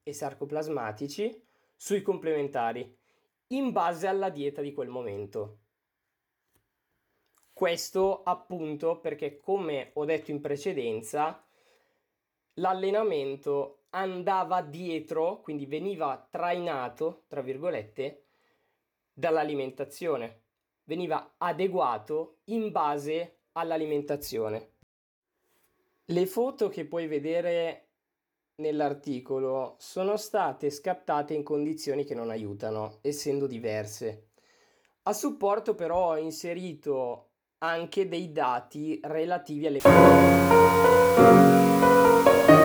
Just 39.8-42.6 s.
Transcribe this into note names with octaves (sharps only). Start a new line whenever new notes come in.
F#2 C#3 F3 C#5
B4
C#5
A#4
B4
C#3 F#3 A#3
B4
A#4
C#5
D#3 D#5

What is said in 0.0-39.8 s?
e sarcoplasmatici sui complementari, in base alla dieta di quel momento. Questo appunto perché, come ho detto in precedenza, l'allenamento andava dietro, quindi veniva trainato, tra virgolette, dall'alimentazione, veniva adeguato in base all'alimentazione. Le foto che puoi vedere nell'articolo sono state scattate in condizioni che non aiutano, essendo diverse. A supporto però ho inserito anche dei dati relativi alle